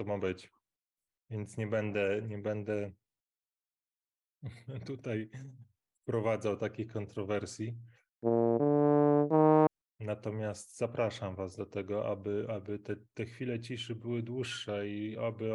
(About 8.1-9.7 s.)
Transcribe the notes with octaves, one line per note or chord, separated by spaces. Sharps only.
A#2
D3
D#3